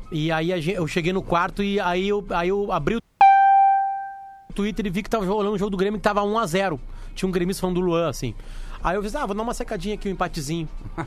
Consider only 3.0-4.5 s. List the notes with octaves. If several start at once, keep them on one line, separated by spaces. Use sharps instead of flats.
G5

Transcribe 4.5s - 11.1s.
Twitter e vi que tava rolando um jogo do Grêmio que tava 1x0. Tinha um gremista falando do Luan, assim. Aí eu disse, ah, vou dar uma secadinha aqui, um empatezinho.